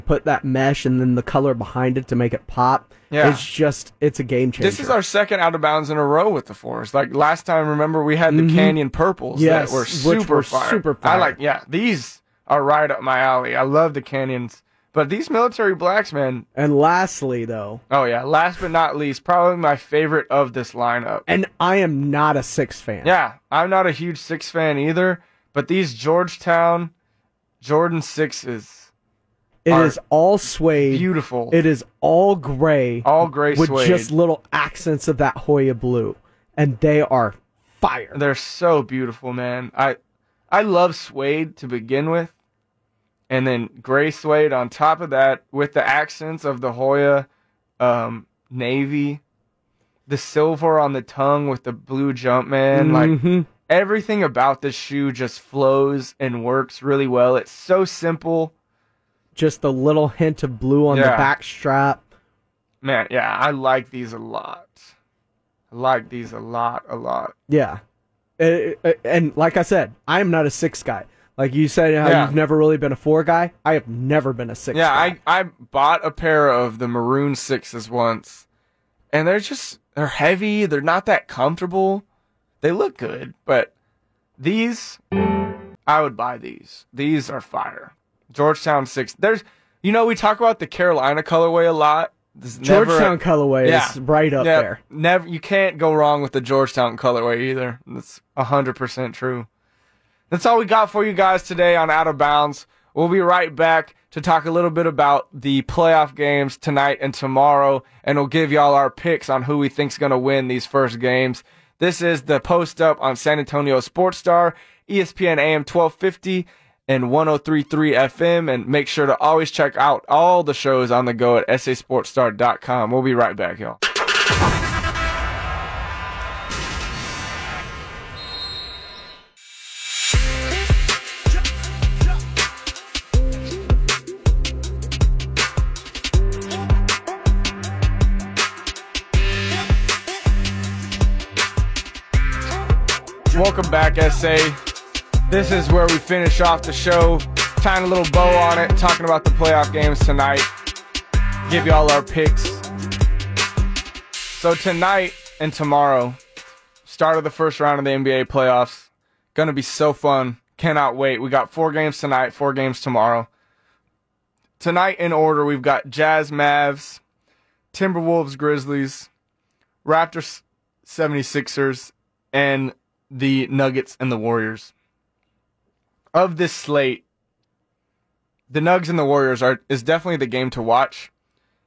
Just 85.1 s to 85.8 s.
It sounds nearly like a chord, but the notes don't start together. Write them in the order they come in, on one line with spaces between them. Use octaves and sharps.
G3 F2 A3